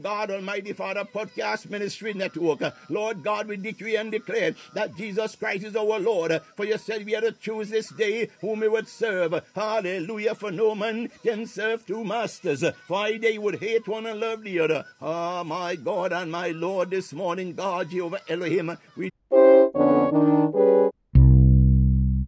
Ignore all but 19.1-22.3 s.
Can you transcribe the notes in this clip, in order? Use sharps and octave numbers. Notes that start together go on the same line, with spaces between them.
C#4 E4 G4 C5
F2 D3 B3 C#4 D4 C#5
D#3 D4
G3 C#4 G4 G#4 B4
C2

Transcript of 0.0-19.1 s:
God Almighty, Father, podcast ministry network. Lord God, we decree and declare that Jesus Christ is our Lord. For you said we are to choose this day whom we would serve. Hallelujah. For no man can serve two masters. For you would hate one and love the other. Ah, my God and my Lord, this morning, God, Jehovah Elohim, we